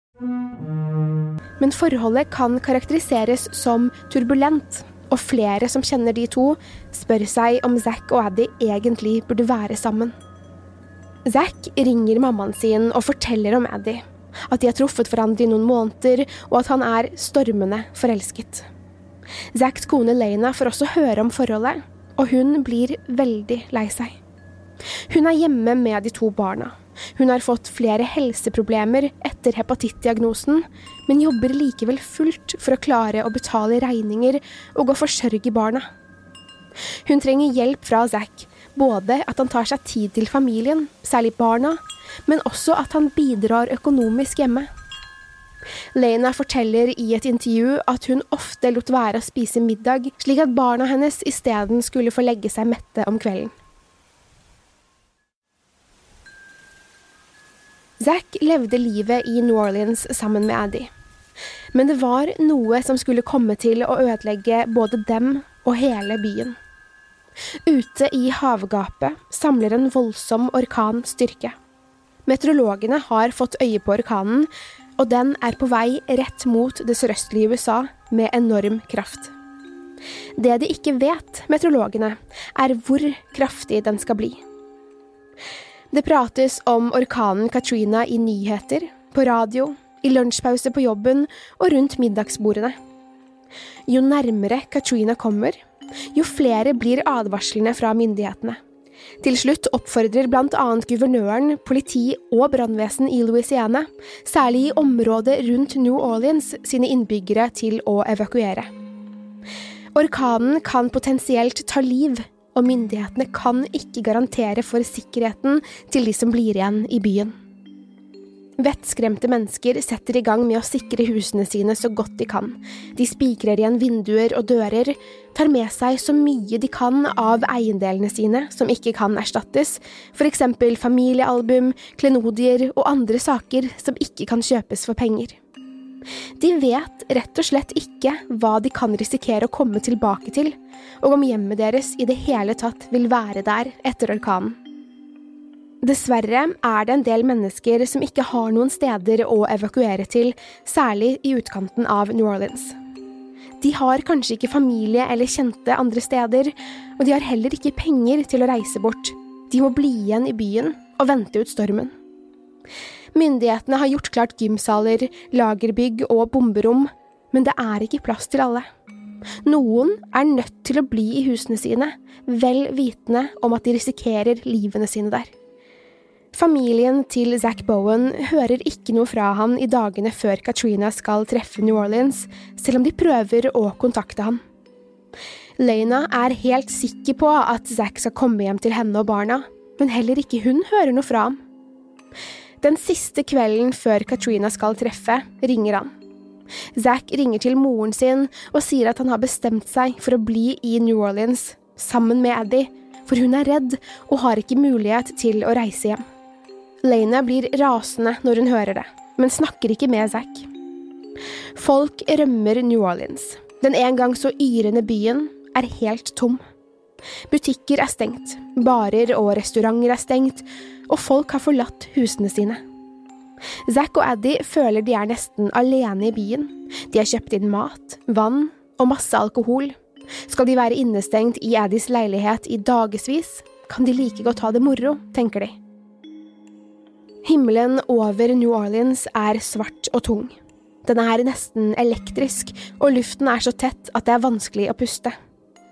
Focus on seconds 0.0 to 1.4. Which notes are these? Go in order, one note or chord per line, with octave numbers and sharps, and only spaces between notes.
B3
D#3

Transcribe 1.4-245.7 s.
men forholdet kan karakteriseres som turbulent og flere som kjenner de to, spør seg om Zack og Addy egentlig burde være sammen. Zack ringer mammaen sin og forteller om Addy, at de har truffet hverandre i noen måneder, og at han er stormende forelsket. Zacks kone Lena får også høre om forholdet, og hun blir veldig lei seg. Hun er hjemme med de to barna. Hun har fått flere helseproblemer etter hepatittdiagnosen, men jobber likevel fullt for å klare å betale regninger og å forsørge barna. Hun trenger hjelp fra Zack, både at han tar seg tid til familien, særlig barna, men også at han bidrar økonomisk hjemme. Lena forteller i et intervju at hun ofte lot være å spise middag, slik at barna hennes isteden skulle få legge seg mette om kvelden. Zack levde livet i New Orleans sammen med Addy. Men det var noe som skulle komme til å ødelegge både dem og hele byen. Ute i havgapet samler en voldsom orkan styrke. Meteorologene har fått øye på orkanen, og den er på vei rett mot det sørøstlige USA med enorm kraft. Det de ikke vet, meteorologene, er hvor kraftig den skal bli. Det prates om orkanen Katrina i nyheter, på radio, i lunsjpause på jobben og rundt middagsbordene. Jo nærmere Katrina kommer, jo flere blir advarslene fra myndighetene. Til slutt oppfordrer bl.a. guvernøren, politi og brannvesen i Louisiana, særlig i området rundt New Orleans, sine innbyggere til å evakuere. Orkanen kan potensielt ta liv, og myndighetene kan ikke garantere for sikkerheten til de som blir igjen i byen. Vettskremte mennesker setter i gang med å sikre husene sine så godt de kan. De spikrer igjen vinduer og dører, tar med seg så mye de kan av eiendelene sine som ikke kan erstattes, for eksempel familiealbum, klenodier og andre saker som ikke kan kjøpes for penger. De vet rett og slett ikke hva de kan risikere å komme tilbake til, og om hjemmet deres i det hele tatt vil være der etter orkanen. Dessverre er det en del mennesker som ikke har noen steder å evakuere til, særlig i utkanten av New Orleans. De har kanskje ikke familie eller kjente andre steder, og de har heller ikke penger til å reise bort. De må bli igjen i byen og vente ut stormen. Myndighetene har gjort klart gymsaler, lagerbygg og bomberom, men det er ikke plass til alle. Noen er nødt til å bli i husene sine, vel vitende om at de risikerer livene sine der. Familien til Zack Bowen hører ikke noe fra han i dagene før Katrina skal treffe New Orleans, selv om de prøver å kontakte han. Lena er helt sikker på at Zack skal komme hjem til henne og barna, men heller ikke hun hører noe fra ham. Den siste kvelden før Katrina skal treffe, ringer han. Zack ringer til moren sin og sier at han har bestemt seg for å bli i New Orleans sammen med Addy, for hun er redd og har ikke mulighet til å reise hjem. Lena blir rasende når hun hører det, men snakker ikke med Zack. Folk rømmer New Orleans. Den en gang så yrende byen er helt tom. Butikker er stengt, barer og restauranter er stengt, og folk har forlatt husene sine. Zack og Addy føler de er nesten alene i byen. De har kjøpt inn mat, vann og masse alkohol. Skal de være innestengt i Addys leilighet i dagevis, kan de like godt ha det moro, tenker de. Himmelen over New Orleans er svart og tung. Den er nesten elektrisk, og luften er så tett at det er vanskelig å puste.